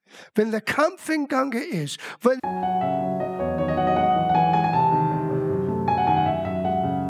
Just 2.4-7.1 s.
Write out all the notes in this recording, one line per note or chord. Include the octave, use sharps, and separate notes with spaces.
F#3 G#5
F#3 F#5
C#3 E5
F#3
F#3 D#5
E2 C#5
D#3 C#5
D#5
F#3 F#5
D#5
G#3 F#5
E3
F#5
E3 G#5
G#3 G#5
G#5
C3 A5
D#3
C3
C3
F#2
A3
F#2 G#5
F#5
D#3 G#5
F#5
F#2 E5
F#2 E5
G#3 F#5
C#3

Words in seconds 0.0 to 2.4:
Wenn der Kampf in Gange ist, wenn